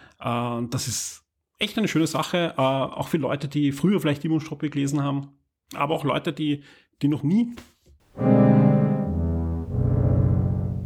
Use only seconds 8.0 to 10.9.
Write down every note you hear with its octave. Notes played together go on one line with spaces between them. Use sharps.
B2 D3 G3 G#3 C4
E2
F#1 B1 D3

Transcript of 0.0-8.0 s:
äh, das ist echt eine schöne Sache, äh, auch für Leute, die früher vielleicht Dimon Struppi gelesen haben, aber auch Leute, die, die noch nie